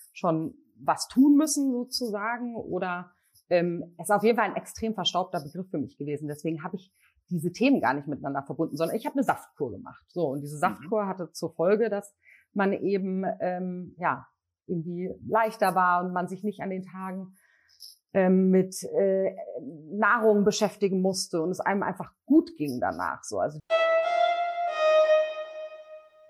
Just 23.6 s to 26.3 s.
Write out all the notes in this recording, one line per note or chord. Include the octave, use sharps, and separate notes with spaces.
E5
F5
D#5